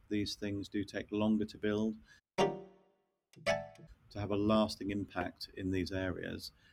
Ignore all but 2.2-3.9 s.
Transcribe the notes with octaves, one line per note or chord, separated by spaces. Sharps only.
F#3 A#3 D4 D#4 F4 G4
D5 E5 F#5 G#5 A5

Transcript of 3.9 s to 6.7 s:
to have a lasting impact in these areas.